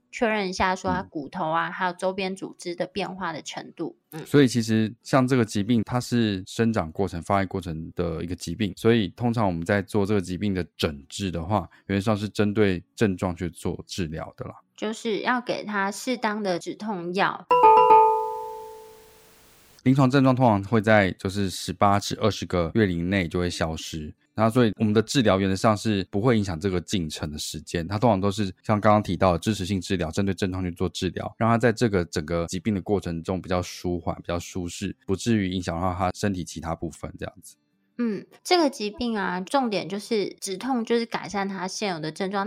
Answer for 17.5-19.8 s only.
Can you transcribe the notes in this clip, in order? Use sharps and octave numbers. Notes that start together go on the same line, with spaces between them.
B4 B5
A4 A5
B4 B5
A4 A5